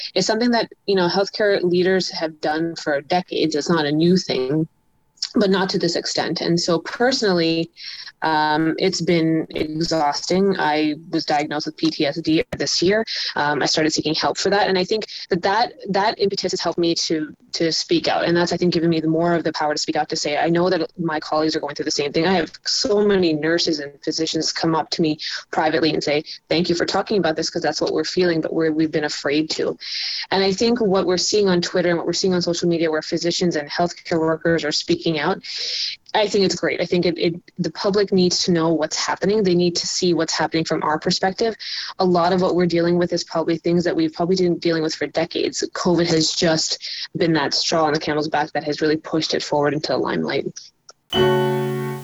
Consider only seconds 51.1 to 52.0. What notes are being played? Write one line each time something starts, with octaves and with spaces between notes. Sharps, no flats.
C#3 A3 F#4 F#7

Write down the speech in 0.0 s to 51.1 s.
is something that you know healthcare leaders have done for decades. It's not a new thing, but not to this extent. And so, personally, um, it's been exhausting. I was diagnosed with PTSD this year. Um, I started seeking help for that, and I think that that that impetus has helped me to to speak out, and that's I think given me the more of the power to speak out to say I know that my colleagues are going through the same thing. I have so many nurses and physicians come up to me privately and say thank you for talking about this because that's what we're feeling, but we're, we've been afraid to. And I think what we're seeing on Twitter and what we're seeing on social media, where physicians and healthcare workers are speaking out, I think it's great. I think it, it, the public needs to know what's happening. They need to see what's happening from our perspective. A lot of what we're dealing with is probably things that we've probably been dealing with for decades. COVID has just been that straw on the camel's back that has really pushed it forward into the limelight.